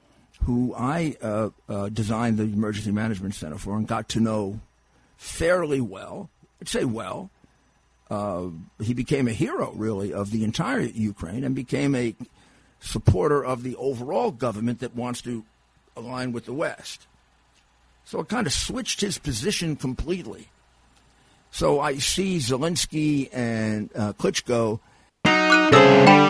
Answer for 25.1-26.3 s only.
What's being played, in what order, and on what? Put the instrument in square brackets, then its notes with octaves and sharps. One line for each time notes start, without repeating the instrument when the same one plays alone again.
[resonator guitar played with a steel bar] F#3 [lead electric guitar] D#4 [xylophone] C7
[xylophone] D6 F#6 D#7
[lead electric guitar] C2 G#4 [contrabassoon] C#3 [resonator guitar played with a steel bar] A4 C5 [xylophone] D#6 E6 A#6
[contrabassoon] D3 [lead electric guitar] G3 [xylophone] G5 B5 E7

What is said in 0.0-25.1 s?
who I uh, uh, designed the emergency management center for and got to know fairly well. I'd say well. Uh, he became a hero, really, of the entire Ukraine and became a supporter of the overall government that wants to align with the West. So it kind of switched his position completely. So I see Zelensky and uh, Klitschko,